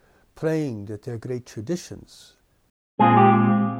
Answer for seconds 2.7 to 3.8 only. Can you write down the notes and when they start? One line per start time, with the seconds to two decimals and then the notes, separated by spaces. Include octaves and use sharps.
2.99 A#2 G#3 C4 F4 G#4
3.17 G4